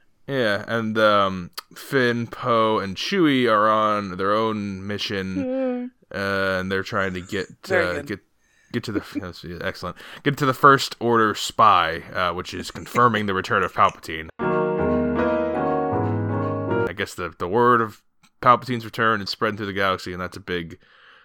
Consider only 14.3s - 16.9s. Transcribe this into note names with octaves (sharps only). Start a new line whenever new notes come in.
D#3 F#3 A#3
E2 D#3 G#3
A#3 E4 B4 D#5
D#3 A#3 C#4 F#4
G#2 E3 G#3 B3 E4
D#3 G#3 C#4
A#2 F#3 A#3 E4 A#4